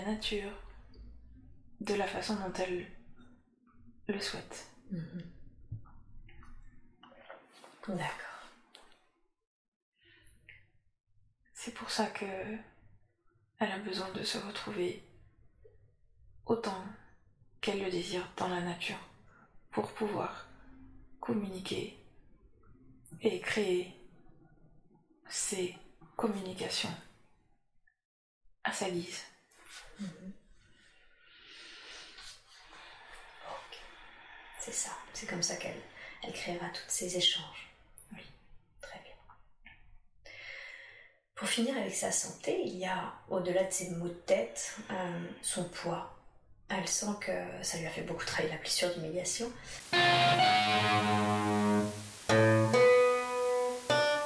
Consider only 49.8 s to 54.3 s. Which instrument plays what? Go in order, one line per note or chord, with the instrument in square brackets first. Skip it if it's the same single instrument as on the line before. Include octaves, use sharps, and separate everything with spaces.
[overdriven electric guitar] C2 F4
G#2 F#5
[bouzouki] A2
B3
D4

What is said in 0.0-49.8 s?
nature de la façon dont elle le souhaite. Mhm. D'accord. C'est pour ça que elle a besoin de se retrouver autant qu'elle le désire dans la nature pour pouvoir communiquer et créer ces communications à sa guise. Mhm. Ok. C'est ça. C'est comme ça qu'elle elle créera tous ces échanges. Oui. Très bien. Pour finir avec sa santé, il y a, au-delà de ses maux de tête, euh, son poids. Elle sent que ça lui a fait beaucoup travailler la blessure d'humiliation.